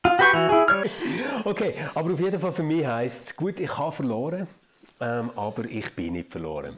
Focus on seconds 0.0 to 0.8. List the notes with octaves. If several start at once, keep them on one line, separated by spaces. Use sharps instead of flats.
F4
F#4 G4 B4 G5 C#6
E3 F#4
E4 G#4
G3 C#5 F6